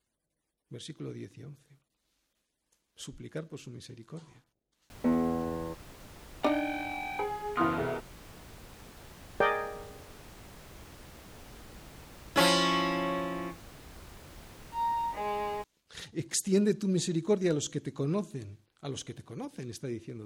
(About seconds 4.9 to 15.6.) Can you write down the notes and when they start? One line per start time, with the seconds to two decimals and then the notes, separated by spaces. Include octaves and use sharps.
5.04 E2
6.44 D4 D#4 F#5 G5
7.19 G#4
7.57 F#1 B2 E3 F5 C6 D#6 F6
7.78 C2 G#4 A4
9.40 G#4 A#4 D5 D#5 G5
12.36 F3 C#4 E4
14.72 A#5
15.13 G#3